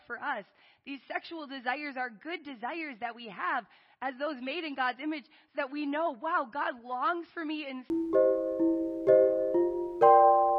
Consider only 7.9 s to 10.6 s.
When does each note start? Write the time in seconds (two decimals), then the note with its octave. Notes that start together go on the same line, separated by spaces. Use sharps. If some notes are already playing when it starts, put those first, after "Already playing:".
Already playing: E4
8.13 G4 C5 D#5
8.59 E4
9.07 G4 C5 D#5
9.54 F4
10.01 A#4 D5 G5 C6